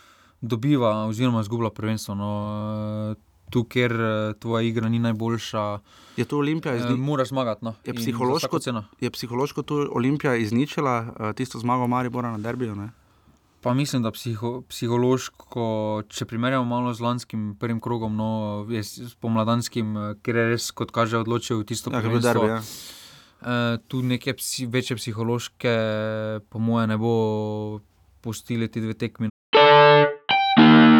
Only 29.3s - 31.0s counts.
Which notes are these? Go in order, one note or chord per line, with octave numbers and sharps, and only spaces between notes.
A4 D5
G5
A#3 D#4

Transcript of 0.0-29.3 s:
dobiva, oziroma izgublja prvenstvo. No, uh, Tu, ker tvoja igra ni najboljša, je to Olimpija izničila. Mora zmagati. No, je, psihološko, je psihološko tu Olimpija izničila uh, tisto zmago Maribora na derbiju? Ne? Pa mislim, da psiho, psihološko, če primerjamo malo z lanskim prvim krogom, no, je pomladanskim, ker je res, kot kaže, odločil tisto, kar je bilo. Ja. E, tu neke psi, večje psihološke, po moje, ne bo pustili ti dve tekmi.